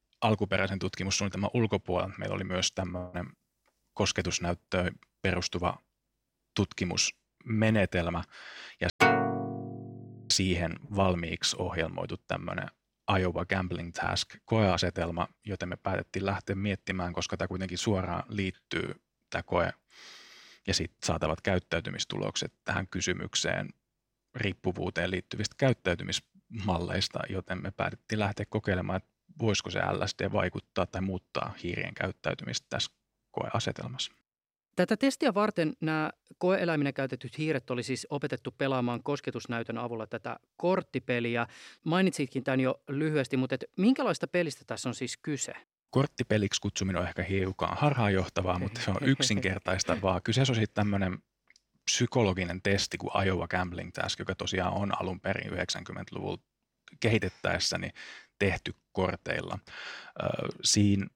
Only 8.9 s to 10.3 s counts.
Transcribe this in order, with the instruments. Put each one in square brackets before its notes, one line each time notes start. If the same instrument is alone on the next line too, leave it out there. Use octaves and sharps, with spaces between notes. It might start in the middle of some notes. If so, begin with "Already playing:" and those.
[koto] A2 C#3 F#3 A#3 F#4